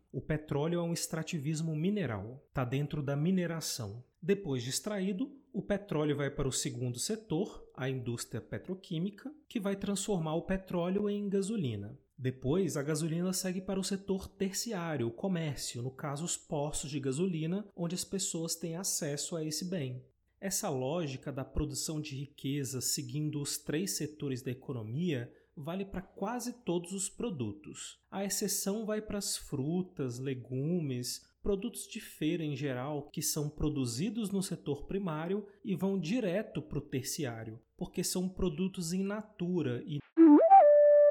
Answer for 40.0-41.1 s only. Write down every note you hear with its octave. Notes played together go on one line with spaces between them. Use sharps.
E4
D4
E5
G5
D5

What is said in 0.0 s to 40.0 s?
O petróleo é um extrativismo mineral, está dentro da mineração. Depois de extraído, o petróleo vai para o segundo setor, a indústria petroquímica, que vai transformar o petróleo em gasolina. Depois, a gasolina segue para o setor terciário, o comércio, no caso, os postos de gasolina, onde as pessoas têm acesso a esse bem. Essa lógica da produção de riqueza seguindo os três setores da economia vale para quase todos os produtos. A exceção vai para as frutas, legumes, produtos de feira em geral que são produzidos no setor primário e vão direto para o terciário, porque são produtos in natura e